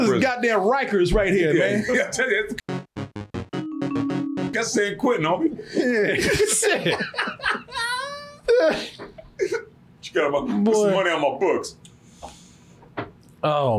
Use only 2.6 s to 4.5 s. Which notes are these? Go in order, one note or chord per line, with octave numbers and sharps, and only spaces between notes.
C#3 F#3
G#2 C#3
G#2
F#2 A#2
C#3 F#3 D#4
C#4
C#3 F#3
C#4
A#2 D#3
C#3 F#3 D#4
C#3 F#3